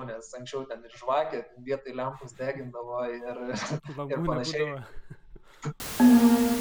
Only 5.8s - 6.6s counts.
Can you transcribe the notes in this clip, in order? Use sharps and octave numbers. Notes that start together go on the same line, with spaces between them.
A#3 B3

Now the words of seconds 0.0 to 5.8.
nes anksčiau ten ir žvakė, vietoj lempus degindavo ir, ir panašiai.